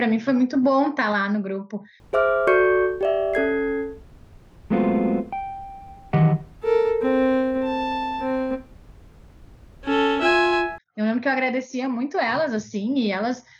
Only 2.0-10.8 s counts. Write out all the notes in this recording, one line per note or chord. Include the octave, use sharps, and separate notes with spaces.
G#4 C5 E5 D6 F6
F#4 A4 D5 C#6 G6 C#7
G4 D5 E5
C#4 A4 G#6 C7
F#3 G#3 A3 B3 C4 F4
G5
D#3 E3 F#3 G4 D#5 F#5
A4 A#4
C4
A5
C4
C#4 A4
F4 E5 G#5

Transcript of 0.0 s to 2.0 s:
Para mim foi muito bom estar tá lá no grupo.